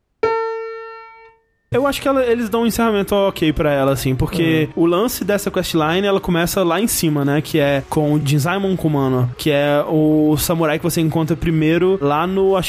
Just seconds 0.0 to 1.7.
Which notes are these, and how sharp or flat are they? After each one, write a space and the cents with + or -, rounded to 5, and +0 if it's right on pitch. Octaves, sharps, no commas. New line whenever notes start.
A4 +40